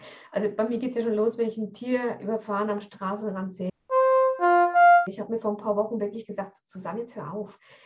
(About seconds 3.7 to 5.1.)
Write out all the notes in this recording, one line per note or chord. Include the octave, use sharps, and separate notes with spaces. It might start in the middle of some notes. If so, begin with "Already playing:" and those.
C5
F4
F5